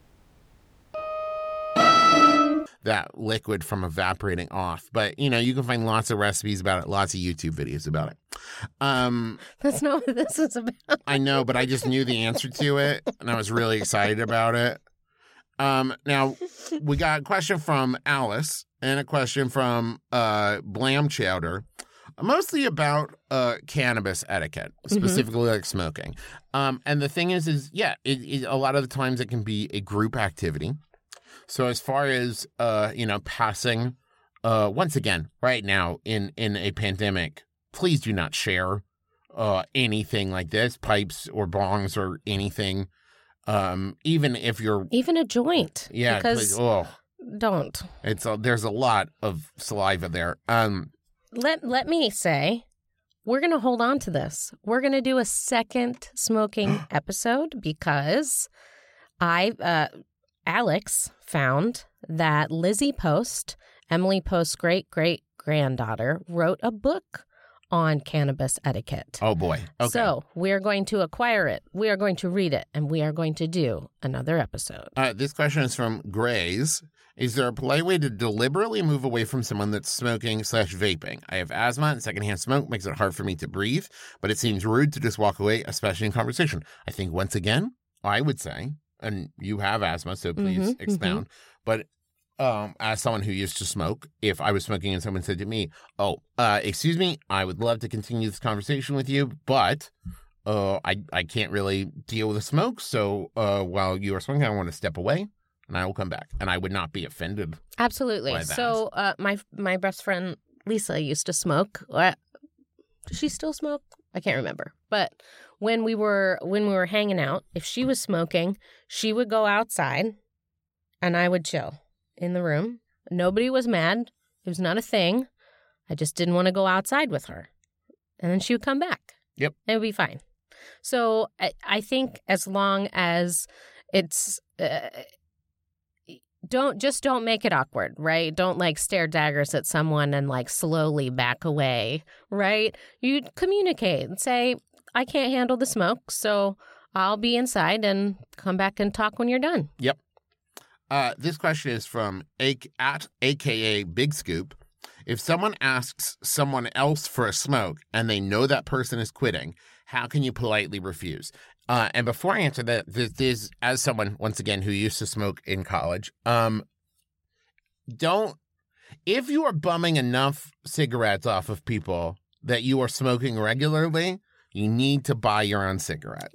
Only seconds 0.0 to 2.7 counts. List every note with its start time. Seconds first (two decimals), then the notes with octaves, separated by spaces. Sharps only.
0.94 D#5
1.77 E5
2.12 D4 D#4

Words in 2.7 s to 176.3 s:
that liquid from evaporating off. But, you know, you can find lots of recipes about it, lots of YouTube videos about it. Um, that's not what this is about. I know, but I just knew the answer to it and I was really excited about it. Um, now we got a question from Alice and a question from uh Blam Chowder, mostly about uh cannabis etiquette, specifically like smoking. Um, and the thing is, is yeah, it, it, a lot of the times it can be a group activity. So as far as uh, you know, passing, uh, once again, right now in in a pandemic, please do not share uh anything like this, pipes or bongs or anything. Um, even if you're Even a joint. yeah, Because please, oh, don't. it's a, there's a lot of saliva there. Um, Let let me say, we're gonna hold on to this. We're gonna do a second smoking episode because I uh Alex found that Lizzie Post, Emily Post's great great granddaughter, wrote a book on cannabis etiquette. oh boy, okay. So we are going to acquire it. We are going to read it, and we are going to do another episode. Uh, this question is from Grays. Is there a polite way to deliberately move away from someone that's smoking slash vaping? I have asthma and secondhand smoke makes it hard for me to breathe, but it seems rude to just walk away, especially in conversation. I think once again, I would say, and you have asthma, so please Mhm, expound. But um, as someone who used to smoke, if I was smoking and someone said to me, "Oh, uh, excuse me, I would love to continue this conversation with you, but." Uh, I, I can't really deal with the smoke. So, uh, while you are smoking, I want to step away and I will come back. And I would not be offended. Absolutely. So uh, my my best friend Lisa used to smoke. Does she still smoke? I can't remember. But when we were when we were hanging out, if she was smoking, she would go outside, and I would chill in the room. Nobody was mad. It was not a thing. I just didn't want to go outside with her, and then she would come back. Yep. it would be fine. So I, I think as long as it's uh, don't just don't make it awkward, right? Don't like stare daggers at someone and like slowly back away, right? You communicate and say, I can't handle the smoke, so I'll be inside and come back and talk when you're done. Yep. Uh, this question is from a- at AKA Big Scoop. If someone asks someone else for a smoke and they know that person is quitting, how can you politely refuse? Uh, and before I answer that, this, this as someone once again who used to smoke in college, um, don't if you are bumming enough cigarettes off of people that you are smoking regularly, you need to buy your own cigarettes.